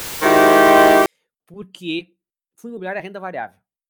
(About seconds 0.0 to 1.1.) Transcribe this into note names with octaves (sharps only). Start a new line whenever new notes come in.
D#3 G#3 E4 F#4 G4 C5